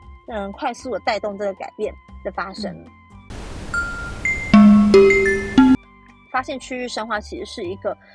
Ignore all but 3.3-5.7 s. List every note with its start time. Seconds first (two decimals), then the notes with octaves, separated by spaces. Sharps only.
3.74 F6
4.25 C7
4.54 G#3
4.94 G4
5.10 C7
5.26 A6
5.58 C4